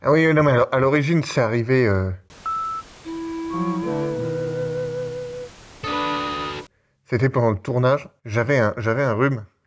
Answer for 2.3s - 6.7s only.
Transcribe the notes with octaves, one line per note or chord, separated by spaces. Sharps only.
E6
E4
F3 F#3 C#6
D3 A3 B4
B2 D#3
D4 F#4 A4 B4 D#6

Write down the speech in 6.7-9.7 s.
C'était pendant le tournage. J'avais un, j'avais un rhume.